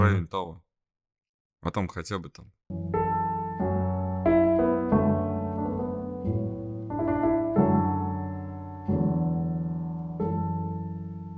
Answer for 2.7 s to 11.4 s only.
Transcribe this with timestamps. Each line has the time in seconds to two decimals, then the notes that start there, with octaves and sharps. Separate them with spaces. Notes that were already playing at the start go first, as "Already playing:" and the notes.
Already playing: F#2 E3
2.94 A4
3.60 F#2 F#3
4.26 E4
4.59 B3
4.92 F#2 D3 F#3 A3
5.58 D4
5.65 B3
5.72 A3
5.79 B3
6.24 A2 F#3
6.90 D4
6.99 E4
7.08 D4
7.23 E4
7.56 F#2 D3 F#3 A4
8.88 E2 D3 F#3
10.20 F#2 E3 A4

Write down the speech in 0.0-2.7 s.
районе того. А там хотя бы там